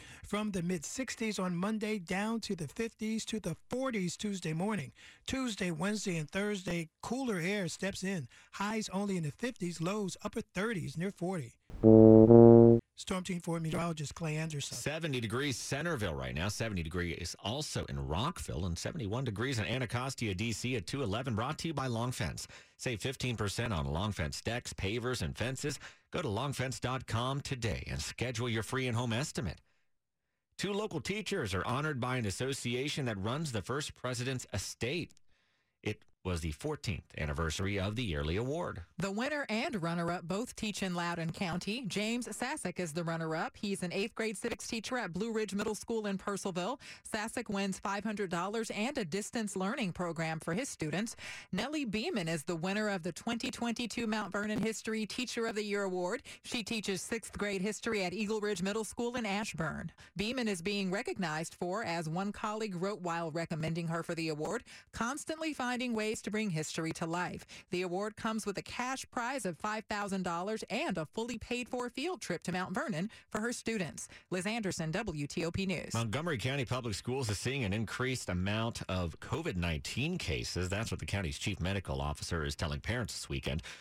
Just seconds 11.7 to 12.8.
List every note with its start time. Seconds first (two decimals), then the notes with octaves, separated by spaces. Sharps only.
11.84 A2
12.28 A#2